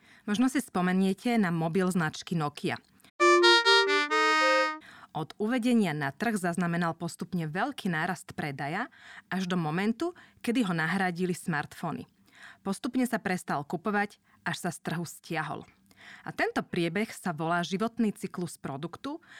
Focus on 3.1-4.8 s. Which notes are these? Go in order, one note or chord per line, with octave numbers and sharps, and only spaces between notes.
F4 D5
A#4
G4 A#4
D4
D#4 A4
C5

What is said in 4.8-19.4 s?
od uvedenia na trh zaznamenal postupne veľký nárast predaja až do momentu, kedy ho nahradili smartfóny. Postupne sa prestal kupovať, až sa z trhu stiahol. A tento priebeh sa volá životný cyklus produktu